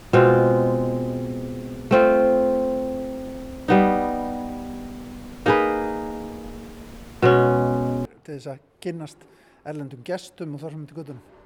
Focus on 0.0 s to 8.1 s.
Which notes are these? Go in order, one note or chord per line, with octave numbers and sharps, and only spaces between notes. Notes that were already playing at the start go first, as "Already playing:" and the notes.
B2 G#3 C4 F4
A3 C4 F4
G3 B3 D#4
A#3 D#4 G#4 B4
B2 G#3 C#4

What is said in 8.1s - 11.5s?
til þess að kynnast erlendum gestum og þar sem þetta gutunum.